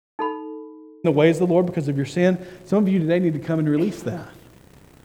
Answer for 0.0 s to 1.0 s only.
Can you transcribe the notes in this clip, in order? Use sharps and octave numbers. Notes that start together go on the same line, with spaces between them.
D#4 A4 B5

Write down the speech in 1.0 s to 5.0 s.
the ways of the Lord because of your sin. Some of you today need to come and release that.